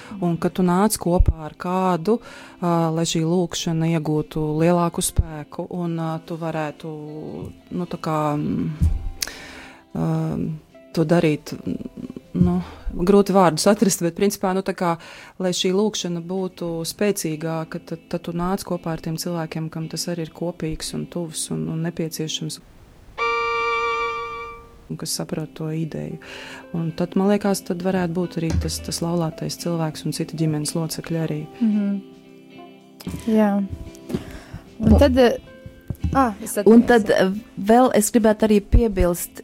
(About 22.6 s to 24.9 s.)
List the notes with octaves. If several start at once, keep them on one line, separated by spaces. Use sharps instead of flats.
A#4 D6